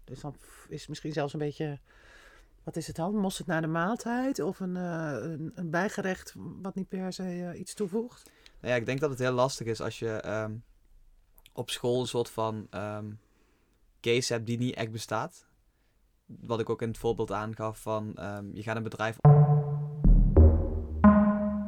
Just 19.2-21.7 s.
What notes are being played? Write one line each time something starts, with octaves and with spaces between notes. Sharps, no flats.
D3
D#1
D#2
G#3